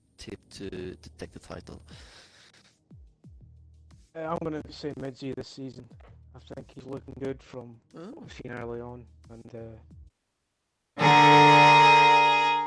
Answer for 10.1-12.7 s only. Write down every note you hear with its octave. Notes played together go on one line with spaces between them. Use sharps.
D3 G#4 A#4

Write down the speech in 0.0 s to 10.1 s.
tip to to take the title? Uh, I'm going to say Midzi this season. I think he's looking good from Oh, what we've seen early on, and uh,